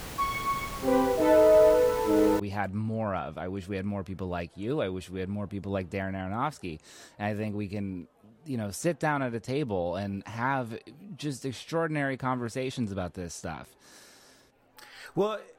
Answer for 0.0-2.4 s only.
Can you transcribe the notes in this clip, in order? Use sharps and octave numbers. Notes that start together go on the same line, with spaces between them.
C#6
C4 G4 B4
D#4 A4 B4 D#5
G#2 D#4